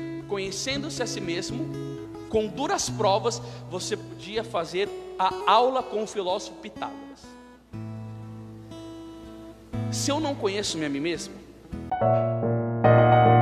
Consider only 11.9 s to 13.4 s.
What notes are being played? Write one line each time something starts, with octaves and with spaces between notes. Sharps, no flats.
F#5
A#2 C#5 E5
A#2
A#2 D#5 F#5
D#5 F#5
D#5 F#5
A#2